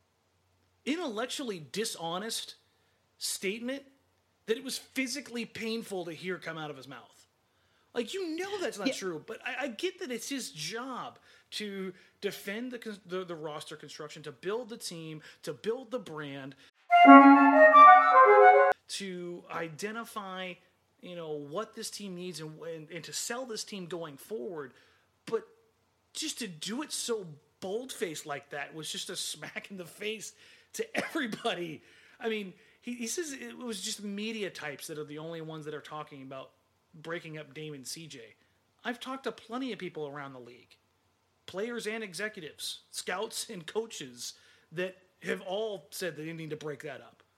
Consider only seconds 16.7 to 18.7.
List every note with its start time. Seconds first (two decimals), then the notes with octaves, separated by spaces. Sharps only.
16.90 F5
17.06 C#4
17.19 G#5
17.34 A5
17.53 D#5
17.73 D6
17.86 F#5
17.98 E6
18.13 C5
18.25 G#4
18.40 F#5
18.53 C#5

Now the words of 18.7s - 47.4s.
to identify you know what this team needs and, and and to sell this team going forward. But just to do it so bold faced like that was just a smack in the face to everybody. I mean, he, he says it was just media types that are the only ones that are talking about breaking up Dame and CJ. I've talked to plenty of people around the league, players and executives, scouts and coaches that have all said they need to break that up.